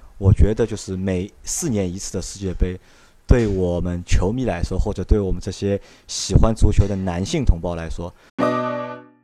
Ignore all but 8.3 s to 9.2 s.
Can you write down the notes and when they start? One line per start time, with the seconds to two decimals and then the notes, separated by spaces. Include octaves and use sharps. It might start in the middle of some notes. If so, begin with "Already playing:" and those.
8.39 B2 D4 D#5 D6